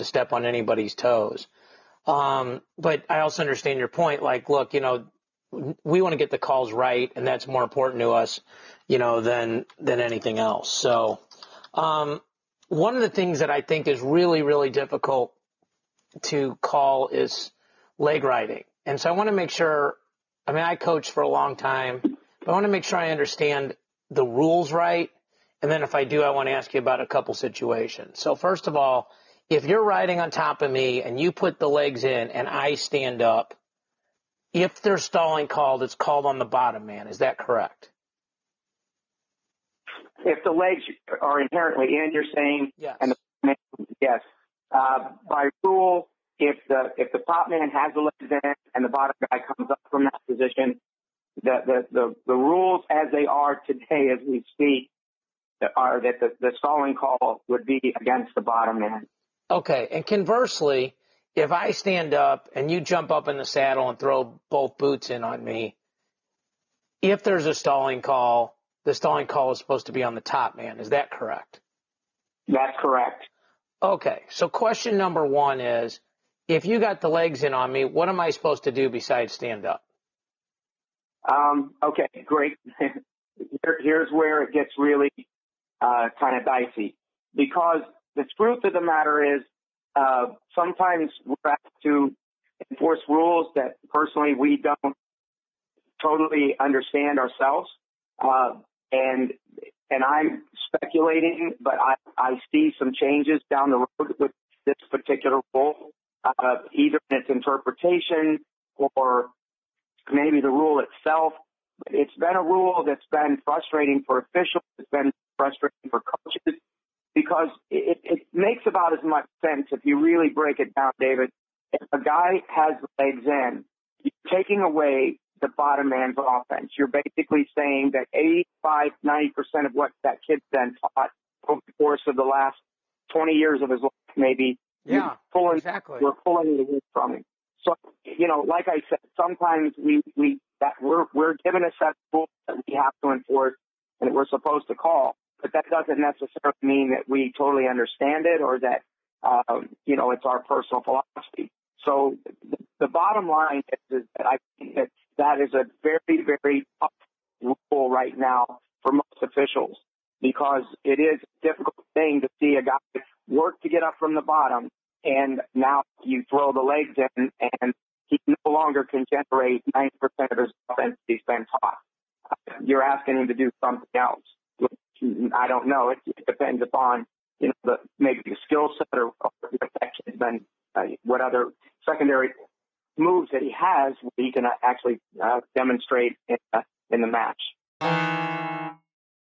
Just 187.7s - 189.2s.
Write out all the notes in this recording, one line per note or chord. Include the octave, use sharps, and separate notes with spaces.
D#3 E3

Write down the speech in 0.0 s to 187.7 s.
step on anybody's toes. Um, but I also understand your point. Like, look, you know, we want to get the calls right and that's more important to us, you know, than, than anything else. So, um, one of the things that I think is really, really difficult to call is leg riding. And so I want to make sure, I mean, I coached for a long time, but I want to make sure I understand the rules right. And then if I do, I want to ask you about a couple situations. So first of all, if you're riding on top of me and you put the legs in and I stand up, if there's stalling called, it's called on the bottom man. Is that correct? If the legs are inherently in, you're saying, yes. and the yes, uh, by rule, if the if the top man has the legs in and the bottom guy comes up from that position, the the the, the rules as they are today, as we speak, are that the, the stalling call would be against the bottom man. Okay, and conversely, if I stand up and you jump up in the saddle and throw both boots in on me, if there's a stalling call, the stalling call is supposed to be on the top man. Is that correct? That's correct. Okay. So question number one is, if you got the legs in on me, what am I supposed to do besides stand up? Um, okay, great. Here, here's where it gets really uh, kind of dicey because the truth of the matter is uh, sometimes we're asked to enforce rules that personally we don't totally understand ourselves. Uh, and and I'm speculating, but I, I see some changes down the road with this particular rule, uh, either in its interpretation or maybe the rule itself. It's been a rule that's been frustrating for officials. It's been frustrating for coaches because it, it makes about as much sense if you really break it down, David. If a guy has legs in, you're taking away the bottom man's offense. You're basically saying that 85, 90% of what that kid's been taught over the course of the last 20 years of his life, maybe, yeah, pulling, exactly. we're pulling it away from him. So, you know, like I said, sometimes we, we, that we're, we're given a set of rules that we have to enforce and that we're supposed to call, but that doesn't necessarily mean that we totally understand it or that, um, you know, it's our personal philosophy. So the, the bottom line is, is that I think that that is a very, very tough rule right now for most officials because it is a difficult thing to see a guy work to get up from the bottom and now you throw the legs in and he no longer can generate 90% of his offense he's been taught. You're asking him to do something else. I don't know. It, it depends upon, you know, the, maybe the skill set or, or that kid's been, uh, what other secondary moves that he has he can actually uh, demonstrate in, uh, in the match.